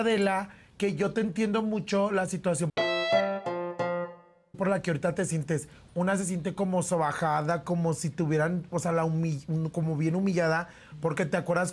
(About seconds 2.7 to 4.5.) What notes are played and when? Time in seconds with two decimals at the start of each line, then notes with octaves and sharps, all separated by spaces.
2.78 F3 E5
3.12 G3
3.46 F3
3.79 F3